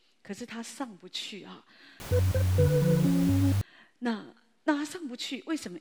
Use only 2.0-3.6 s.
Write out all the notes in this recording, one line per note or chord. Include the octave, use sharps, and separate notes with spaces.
F#2 B4
F#2 C5
D3 B4
F3
C#4
G2